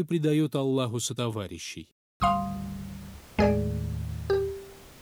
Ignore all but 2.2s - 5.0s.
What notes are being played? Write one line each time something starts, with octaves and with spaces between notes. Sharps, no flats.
G#1 D2 G3 F5 C6 D#6
D#2 A2 D#3 G#3 G#4 D5
G4